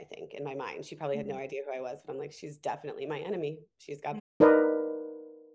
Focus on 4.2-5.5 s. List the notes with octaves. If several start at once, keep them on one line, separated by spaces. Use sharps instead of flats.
D#4 A#4 B4 D5 D#5